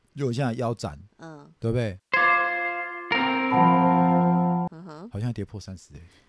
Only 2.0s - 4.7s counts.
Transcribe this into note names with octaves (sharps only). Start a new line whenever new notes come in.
F4 C5 D6 G#6
C4 A#4
F3 F#5 A5 B5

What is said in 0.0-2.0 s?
如果现在腰斩，嗯，对不对？